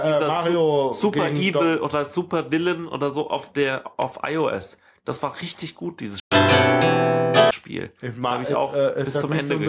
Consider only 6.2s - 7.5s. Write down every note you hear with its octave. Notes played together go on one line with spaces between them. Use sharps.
G2 B2 E4 C5 A5 C6
B2 C4 G4 A4 C#5 F#5
E3
A3 E4 F#4 G#4 D5